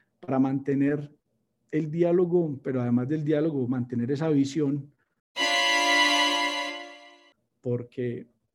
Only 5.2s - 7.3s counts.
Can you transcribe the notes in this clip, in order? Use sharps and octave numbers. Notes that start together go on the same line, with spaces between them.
D4 F4 C#5 B5 B6 C7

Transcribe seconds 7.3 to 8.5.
porque